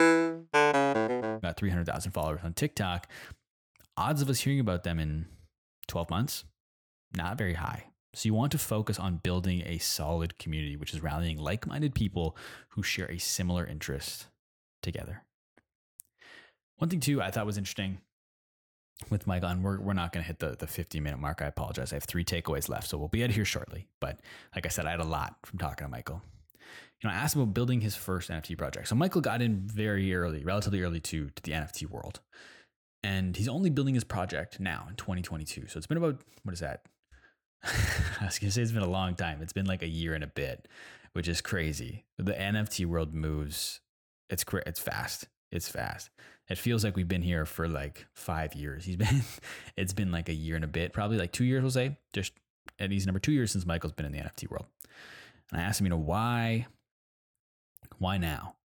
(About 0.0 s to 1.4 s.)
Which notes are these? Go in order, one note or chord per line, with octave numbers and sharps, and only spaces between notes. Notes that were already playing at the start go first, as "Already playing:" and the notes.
Already playing: E3
D3
C#3
A2
B2
A2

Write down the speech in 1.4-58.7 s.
got 300,000 followers on TikTok, odds of us hearing about them in 12 months, not very high. So you want to focus on building a solid community, which is rallying like minded people who share a similar interest together. One thing too I thought was interesting with Michael, and we're, we're not going to hit the, the 50 minute mark. I apologize. I have three takeaways left, so we'll be out of here shortly. But like I said, I had a lot from talking to Michael. You know, I asked him about building his first NFT project. So Michael got in very early, relatively early to, to the NFT world. And he's only building his project now in 2022. So it's been about, what is that? I was going to say it's been a long time. It's been like a year and a bit, which is crazy. The NFT world moves it's it's fast. It's fast. It feels like we've been here for like five years. He's been, it's been like a year and a bit, probably like two years, we'll say. Just, and he's number two years since Michael's been in the NFT world. And I asked him, you know, why, why now?